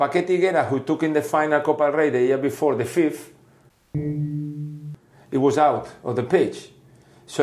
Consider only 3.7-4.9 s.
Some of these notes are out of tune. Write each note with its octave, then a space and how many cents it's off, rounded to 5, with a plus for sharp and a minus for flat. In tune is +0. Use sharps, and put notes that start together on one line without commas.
D3 +10